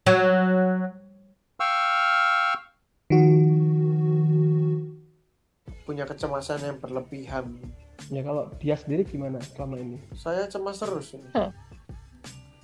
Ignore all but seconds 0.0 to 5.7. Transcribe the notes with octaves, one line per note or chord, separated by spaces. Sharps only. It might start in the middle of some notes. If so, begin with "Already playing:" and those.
F#3
F5 G5 C#6 E6 F6
D#3 F3 F#4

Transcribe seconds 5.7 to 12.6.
punya kecemasan yang berlebihan ya kalau dia sendiri gimana selama ini saya cemas terus ini.